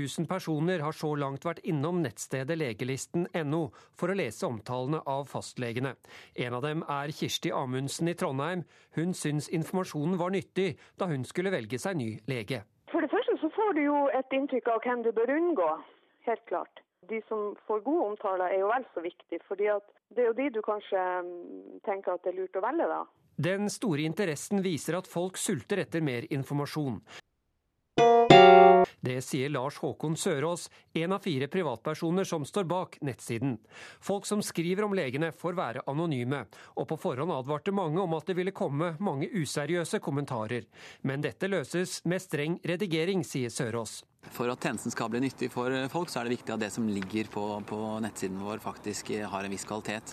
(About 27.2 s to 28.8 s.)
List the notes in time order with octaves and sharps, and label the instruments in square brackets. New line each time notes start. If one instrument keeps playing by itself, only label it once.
[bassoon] A#3 [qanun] B4
[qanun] F#3 F5 D6 [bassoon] G4